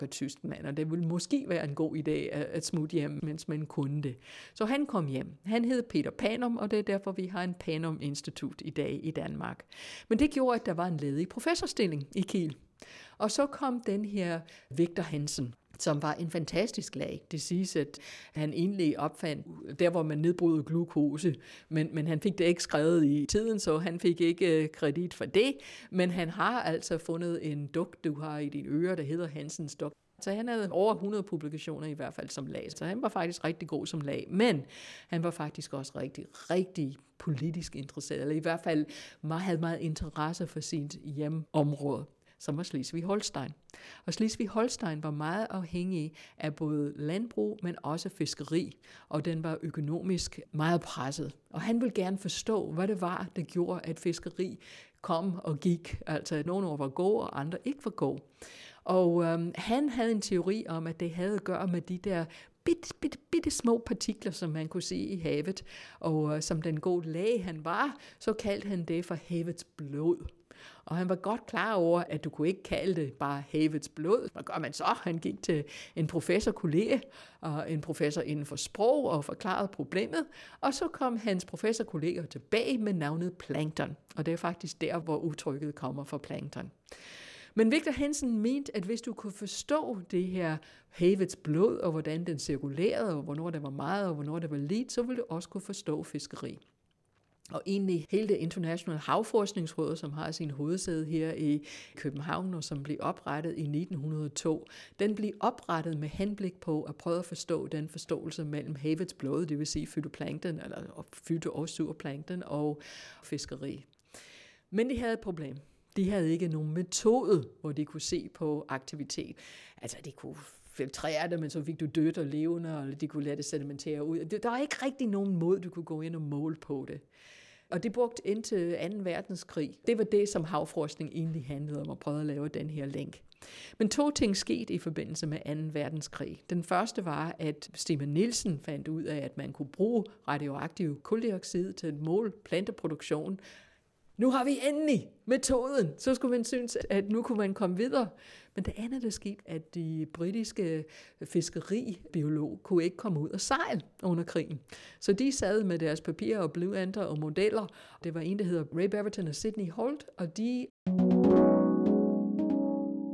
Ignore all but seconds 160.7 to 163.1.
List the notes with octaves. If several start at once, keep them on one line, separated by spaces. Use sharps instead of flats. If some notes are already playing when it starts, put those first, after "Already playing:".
F#3
F#3 B3
F#3 B3
G#3 C#4
F#4
B3 D#4
G#3 C#4
D#4
C#4